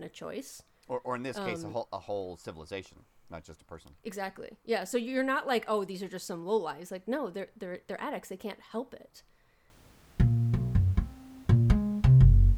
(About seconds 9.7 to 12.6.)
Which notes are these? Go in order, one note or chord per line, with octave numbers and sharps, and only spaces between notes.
A#2
B1
F#2
C4
A#2
G#3
C3
F#1